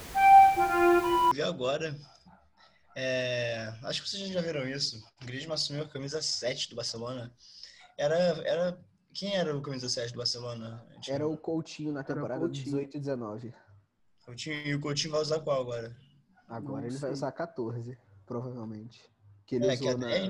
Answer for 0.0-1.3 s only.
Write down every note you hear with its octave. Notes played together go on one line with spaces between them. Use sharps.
G5
F4
F4
B5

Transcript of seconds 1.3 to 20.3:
vi agora, é, acho que vocês já viram isso, o Griezmann assumiu a camisa 7 do Barcelona. Era, era quem era o camisa 7 do Barcelona? Era o Coutinho na temporada Coutinho. 18 e 19. Coutinho, e o Coutinho vai usar qual agora? Agora não ele sei. vai usar 14, provavelmente. Que ele é, que a 10,